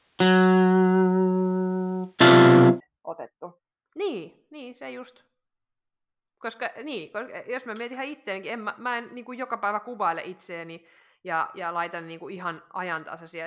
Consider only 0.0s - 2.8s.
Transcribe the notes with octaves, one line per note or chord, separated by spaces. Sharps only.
F#3
B1 C3 F4 D5 E5 A5